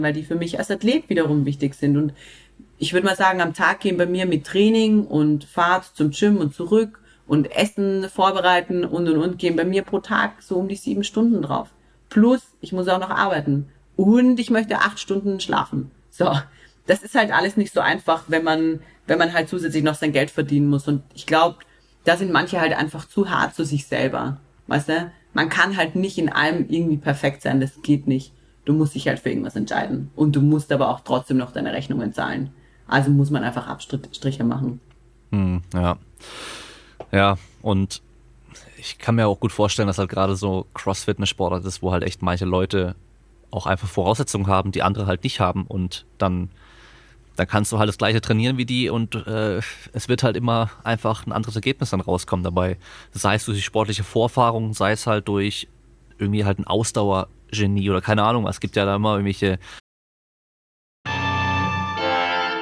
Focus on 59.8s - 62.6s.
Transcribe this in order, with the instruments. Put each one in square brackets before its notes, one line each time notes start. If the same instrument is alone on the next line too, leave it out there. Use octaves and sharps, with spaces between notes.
[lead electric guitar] B1 F#2 [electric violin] A5 D6
[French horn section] F2 C4 E4 [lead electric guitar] A4 [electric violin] F6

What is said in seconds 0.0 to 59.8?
weil die für mich als Athlet wiederum wichtig sind. Und ich würde mal sagen, am Tag gehen bei mir mit Training und Fahrt zum Gym und zurück und Essen vorbereiten und und und gehen bei mir pro Tag so um die sieben Stunden drauf. Plus, ich muss auch noch arbeiten. Und ich möchte acht Stunden schlafen. So. Das ist halt alles nicht so einfach, wenn man, wenn man halt zusätzlich noch sein Geld verdienen muss. Und ich glaube, da sind manche halt einfach zu hart zu sich selber. Weißt du? Man kann halt nicht in allem irgendwie perfekt sein. Das geht nicht. Du musst dich halt für irgendwas entscheiden. Und du musst aber auch trotzdem noch deine Rechnungen zahlen. Also muss man einfach Abstriche machen. Hm, ja. Ja, und ich kann mir auch gut vorstellen, dass halt gerade so CrossFit eine Sportart ist, wo halt echt manche Leute auch einfach Voraussetzungen haben, die andere halt nicht haben und dann dann kannst du halt das gleiche trainieren wie die und äh, es wird halt immer einfach ein anderes Ergebnis dann rauskommen dabei. Sei es durch die sportliche Vorfahrung, sei es halt durch irgendwie halt ein Ausdauergenie oder keine Ahnung, es gibt ja da immer irgendwelche